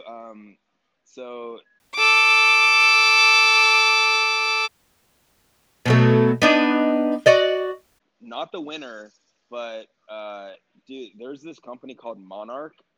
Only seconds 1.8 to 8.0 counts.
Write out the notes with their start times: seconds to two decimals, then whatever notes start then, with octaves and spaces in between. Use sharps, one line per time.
1.96 A4 D6
5.86 B2 F#3 A3
6.42 B3 D4 D#4
7.26 F#4 D5 D#5